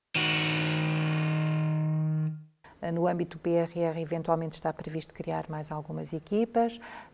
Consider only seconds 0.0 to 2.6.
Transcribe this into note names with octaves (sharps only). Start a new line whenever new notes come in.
D#3 F#4